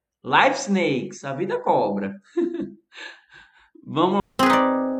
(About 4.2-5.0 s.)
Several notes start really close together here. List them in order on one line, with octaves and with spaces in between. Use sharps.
C4 G#4 B4 D#4 D5